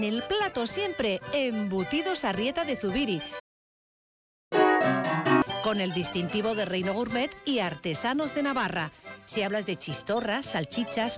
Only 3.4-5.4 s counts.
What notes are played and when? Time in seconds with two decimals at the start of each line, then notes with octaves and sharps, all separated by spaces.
4.52 D#4 F#4 G#4 A#4 B4 C#5
4.81 C3 G3 C#5 E5
5.04 D#3 E3 F#3
5.25 C3 C#4 D#4 F#4 E5